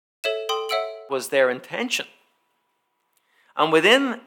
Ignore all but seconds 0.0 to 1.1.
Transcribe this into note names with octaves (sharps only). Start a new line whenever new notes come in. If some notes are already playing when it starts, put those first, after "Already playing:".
A4 C#5 E5 E7
A4 G5 C6 D#6
C#5 E5 F#5 E6 D7 F#7